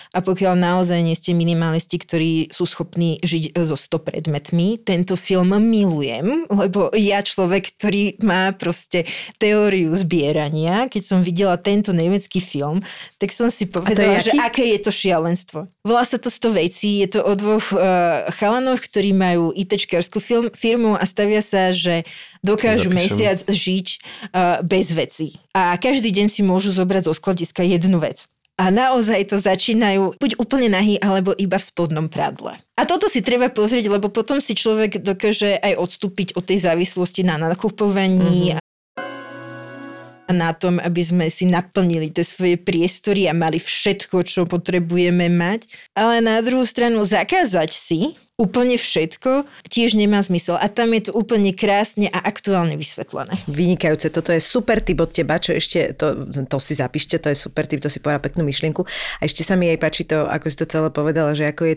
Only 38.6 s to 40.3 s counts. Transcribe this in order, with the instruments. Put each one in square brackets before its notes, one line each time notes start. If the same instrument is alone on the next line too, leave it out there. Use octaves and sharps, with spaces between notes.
[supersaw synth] B2 C#4 E4 [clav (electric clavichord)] C5 [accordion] C#5 [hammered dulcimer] F#5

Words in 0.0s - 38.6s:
a pokiaľ naozaj nie ste minimalisti, ktorí sú schopní žiť so 100 predmetmi, tento film milujem, lebo ja človek, ktorý má proste teóriu zbierania, keď som videla tento nemecký film, tak som si povedala, že aké je to šialenstvo. Volá sa to 100 vecí, je to o dvoch uh, chalanoch, ktorí majú ITčkarskú firmu a stavia sa, že dokážu mesiac žiť uh, bez veci. A každý deň si môžu zobrať zo skladiska jednu vec a naozaj to začínajú buď úplne nahý, alebo iba v spodnom prádle. A toto si treba pozrieť, lebo potom si človek dokáže aj odstúpiť od tej závislosti na nakupovaní mm-hmm.